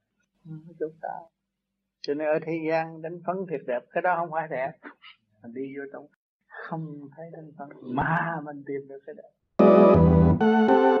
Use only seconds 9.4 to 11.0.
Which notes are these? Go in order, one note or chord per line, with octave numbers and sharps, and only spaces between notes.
F#3 G#3 B3 E4 D5 D#5
E2 G2 B3
A3 F#5
C4 G4 A4 F#5